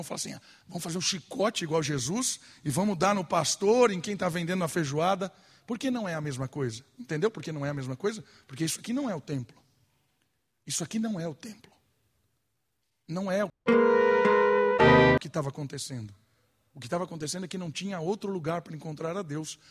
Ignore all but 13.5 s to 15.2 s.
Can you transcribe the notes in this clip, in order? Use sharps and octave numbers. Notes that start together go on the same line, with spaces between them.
G#3 A#3 A#4 B4
G#3
D#2 C3 D#4 G4 A#4 B4 D#5 A5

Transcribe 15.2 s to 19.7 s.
que estava acontecendo. O que estava acontecendo é que não tinha outro lugar para encontrar a Deus.